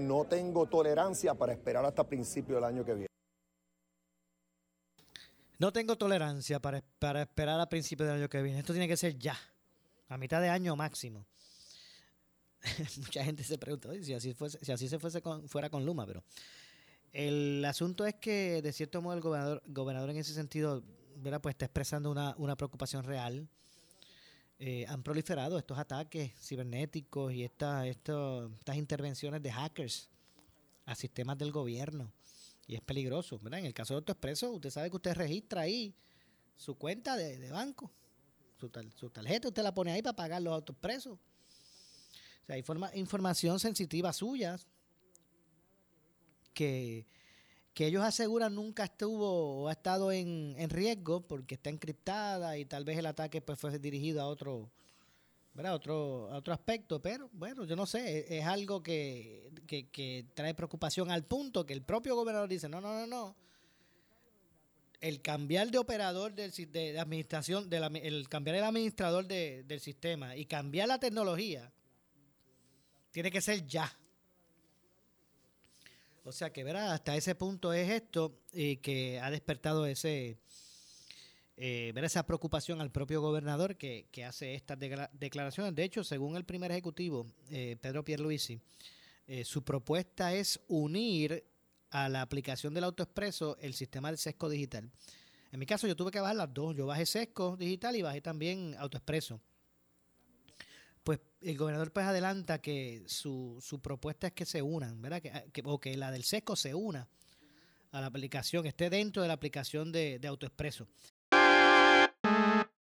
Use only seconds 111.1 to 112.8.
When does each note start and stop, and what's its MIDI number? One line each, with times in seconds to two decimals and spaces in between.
111.32 112.05 62
111.32 112.05 65
111.32 112.05 67
111.32 112.05 72
111.32 112.05 79
111.32 112.05 80
112.24 112.62 56
112.24 112.62 57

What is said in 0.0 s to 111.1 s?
No tengo tolerancia para esperar hasta principios del año que viene. No tengo tolerancia para, esperar a principios del año que viene. Esto tiene que ser ya, a mitad de año máximo. Mucha gente se pregunta, si así, fuese, si así se fuese fuera con Luma, pero el asunto es que, de cierto modo, el gobernador, en ese sentido ¿verdad? Pues está expresando una, preocupación real. Eh, han proliferado estos ataques cibernéticos y estas intervenciones de hackers a sistemas del gobierno y es peligroso, ¿verdad? En el caso de AutoExpreso, usted sabe que usted registra ahí su cuenta de, banco, su, tarjeta, usted la pone ahí para pagar los AutoExpresos. O sea, hay información sensitiva suya que, ellos aseguran nunca estuvo o ha estado en, en riesgo porque está encriptada y tal vez el ataque pues fue dirigido a otro ¿verdad? Otro, otro aspecto, pero bueno, yo no sé, es, algo que, trae preocupación al punto que el propio gobernador dice, no, no, no, no. El cambiar de operador del, de, administración, de el cambiar el administrador del sistema y cambiar la tecnología, tiene que ser ya. O sea que, verá, hasta ese punto es esto y que ha despertado ese, eh, ver esa preocupación al propio gobernador que, hace estas declaraciones. De hecho, según el primer ejecutivo, eh, Pedro Pierluisi, eh, su propuesta es unir a la aplicación del autoexpreso el sistema de sesco digital. En mi caso, yo tuve que bajar las dos. Yo bajé sesco digital y bajé también autoexpreso. Pues el gobernador pues adelanta que su, su propuesta es que se unan, ¿verdad? Que, o que la del sesco se una a la aplicación, esté dentro de la aplicación de, de AutoExpreso.